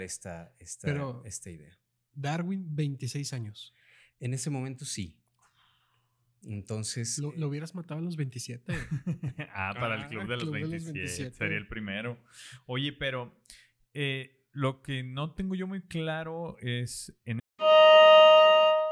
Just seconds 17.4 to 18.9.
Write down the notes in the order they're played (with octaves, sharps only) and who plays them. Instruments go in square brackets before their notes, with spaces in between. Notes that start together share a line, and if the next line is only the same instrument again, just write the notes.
[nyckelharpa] D#5 A#5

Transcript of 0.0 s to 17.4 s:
esta, esta, Pero- esta idea. Darwin, 26 años. En ese momento sí. Entonces, Lo, eh, lo hubieras matado a los 27. ah, para el Ah, Club de los Club de los 27. 27. Sería el primero. Oye, pero eh, lo que no tengo yo muy claro es, en